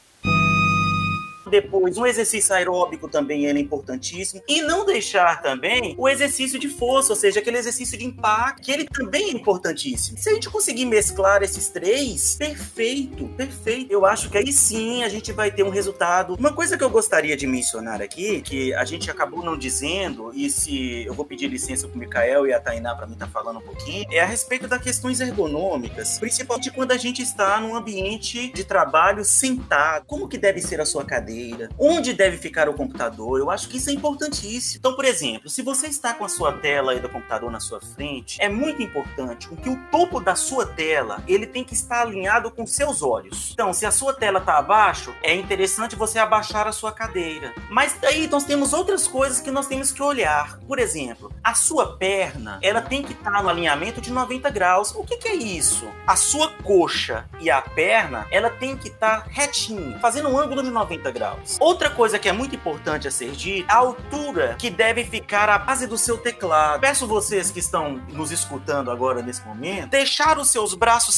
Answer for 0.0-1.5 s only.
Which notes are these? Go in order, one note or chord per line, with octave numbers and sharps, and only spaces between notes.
G1 E3 D#6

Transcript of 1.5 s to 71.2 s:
depois um exercício aeróbico também é importantíssimo. E não deixar também o exercício de força, ou seja, aquele exercício de impacto, que ele também é importantíssimo. Se a gente conseguir mesclar esses três, perfeito, perfeito. Eu acho que aí sim a gente vai ter um resultado. Uma coisa que eu gostaria de mencionar aqui, que a gente acabou não dizendo, e se eu vou pedir licença pro Mikael e a Tainá para mim tá falando um pouquinho, é a respeito das questões ergonômicas, principalmente quando a gente está num ambiente de trabalho sentado. Como que deve ser a sua cadeira? Onde deve ficar o computador? Eu acho que isso é importantíssimo. Então, por exemplo, se você está com a sua tela aí do computador na sua frente, é muito importante que o topo da sua tela, ele tem que estar alinhado com seus olhos. Então, se a sua tela está abaixo, é interessante você abaixar a sua cadeira. Mas aí nós temos outras coisas que nós temos que olhar. Por exemplo, a sua perna, ela tem que estar no alinhamento de 90 graus. O que, que é isso? A sua coxa e a perna, ela tem que estar retinho, fazendo um ângulo de 90 graus. Outra coisa que é muito importante a ser dita, a altura que deve ficar a base do seu teclado. Peço vocês que estão nos escutando agora nesse momento, deixar os seus braços